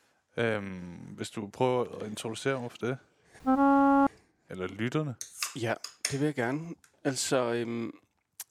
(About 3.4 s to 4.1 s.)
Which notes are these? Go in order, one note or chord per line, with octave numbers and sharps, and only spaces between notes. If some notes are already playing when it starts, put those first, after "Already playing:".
C4
C#4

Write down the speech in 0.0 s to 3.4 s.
øh, hvis du prøver at introducere mig for det,